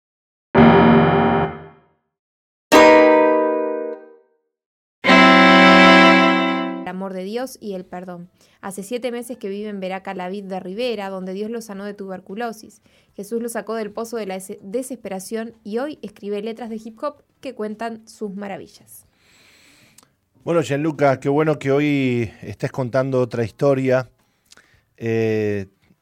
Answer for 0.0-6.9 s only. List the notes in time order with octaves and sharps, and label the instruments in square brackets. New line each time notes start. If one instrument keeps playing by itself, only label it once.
[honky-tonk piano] F1 D#2
[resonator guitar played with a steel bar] A#3 D#4 G4 B4
[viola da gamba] F#3 C4 E4